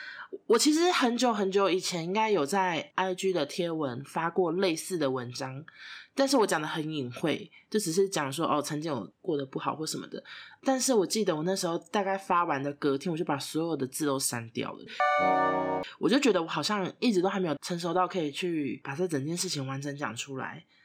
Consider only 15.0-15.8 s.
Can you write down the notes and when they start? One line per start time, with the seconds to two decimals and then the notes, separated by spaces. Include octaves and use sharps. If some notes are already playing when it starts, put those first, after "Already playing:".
Already playing: D5 F#5
15.19 F#2 D#3 F#3